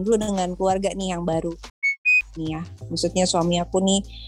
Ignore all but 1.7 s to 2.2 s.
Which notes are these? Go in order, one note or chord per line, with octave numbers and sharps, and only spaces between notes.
C#7
D#7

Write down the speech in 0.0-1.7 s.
dulu dengan keluarga nih yang baru